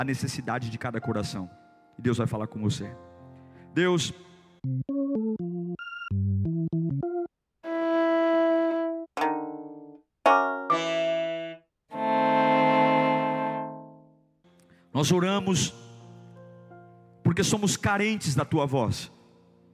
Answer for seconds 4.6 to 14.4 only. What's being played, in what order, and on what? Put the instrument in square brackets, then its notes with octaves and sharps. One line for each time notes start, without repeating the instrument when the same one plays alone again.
[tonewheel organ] C3
C#4
A3
F3
F6
G2
E3
E3
C#3
F4
[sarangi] E4
[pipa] D3 D#3
[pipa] C#4 F#4 A#4 [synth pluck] E5 C#6 D6
[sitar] E3 E4 [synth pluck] D6 A6
[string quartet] D#3 A3 C4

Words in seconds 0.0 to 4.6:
necessidade de cada coração. E Deus vai falar com você. Deus,